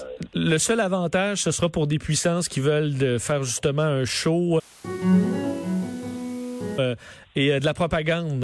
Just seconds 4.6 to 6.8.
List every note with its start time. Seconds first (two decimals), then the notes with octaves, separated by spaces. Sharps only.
4.84 F#4
5.01 F#3
5.12 G#3
5.23 B3
5.33 C#4
5.43 E4
5.63 F#3
5.82 B3
6.03 B3
6.60 G#3